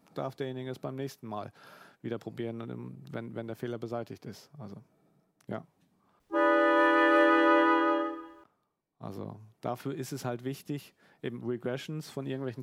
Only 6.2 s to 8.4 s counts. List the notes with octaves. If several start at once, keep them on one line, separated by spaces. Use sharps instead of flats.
D4 E4 G#4 B4 D5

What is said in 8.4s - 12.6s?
Also dafür ist es halt wichtig, eben Regressions von irgendwelchen